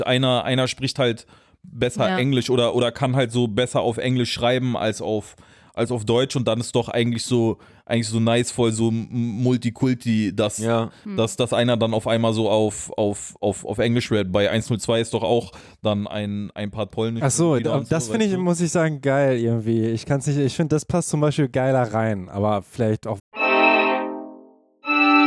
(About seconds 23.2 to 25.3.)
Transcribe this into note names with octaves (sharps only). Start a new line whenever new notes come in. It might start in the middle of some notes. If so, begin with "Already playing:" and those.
A3 C4 D#4 G4 E6
D4 G4 E6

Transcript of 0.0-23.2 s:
Einer, einer spricht halt besser Ja. Englisch oder, oder kann halt so besser auf Englisch schreiben als auf, als auf Deutsch und dann ist doch eigentlich so, eigentlich so nice voll so Multikulti, dass, Ja. dass, dass einer dann auf einmal so auf, auf, auf, auf Englisch rappt. Bei 102 ist doch auch dann ein, ein Part Polnisch. Ach so, das so, finde ich, muss ich sagen, geil irgendwie. Ich kann es nicht, ich finde, das passt zum Beispiel geiler rein, aber vielleicht auch,